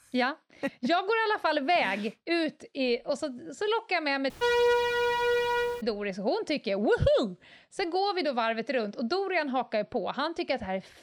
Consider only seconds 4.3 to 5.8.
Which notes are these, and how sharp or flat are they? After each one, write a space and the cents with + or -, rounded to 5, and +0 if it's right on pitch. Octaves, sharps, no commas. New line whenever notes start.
B4 -45